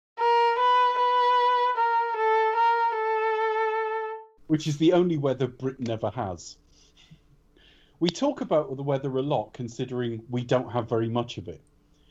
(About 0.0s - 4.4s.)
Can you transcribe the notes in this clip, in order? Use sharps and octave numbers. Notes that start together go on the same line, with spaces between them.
A#4
B4
B4
A#4
A4
A#4
A4